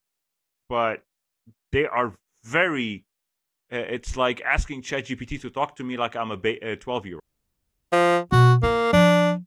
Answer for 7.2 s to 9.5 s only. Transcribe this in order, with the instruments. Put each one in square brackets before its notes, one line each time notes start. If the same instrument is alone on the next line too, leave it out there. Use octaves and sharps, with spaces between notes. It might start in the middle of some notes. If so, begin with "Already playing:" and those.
[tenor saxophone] F3
[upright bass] B2 [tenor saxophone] F#4
[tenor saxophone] A#3 [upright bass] E4
[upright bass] F3 [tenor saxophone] D4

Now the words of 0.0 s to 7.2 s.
but they are very Uh, it's like asking ChatGPT to talk to me like I'm a uh, twelve year